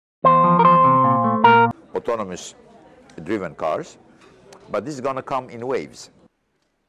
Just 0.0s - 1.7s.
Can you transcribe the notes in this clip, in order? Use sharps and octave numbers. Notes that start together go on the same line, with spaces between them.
E2 C5
F3
A#4
E2 C5
C3
A#2
A3
A#2 A#4